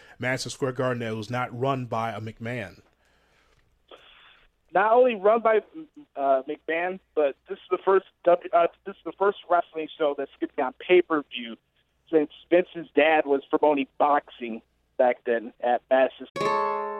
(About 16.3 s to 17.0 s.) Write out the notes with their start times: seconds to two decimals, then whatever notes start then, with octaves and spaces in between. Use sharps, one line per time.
16.36 C#5
16.41 G#3
16.45 A4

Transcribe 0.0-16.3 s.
Madison Square Garden that was not run by a McMahon. Not only run by uh, McMahon, but this is the first W, uh, this is the first wrestling show that's going to be on pay per view since Vince's dad was promoting boxing back then at Madison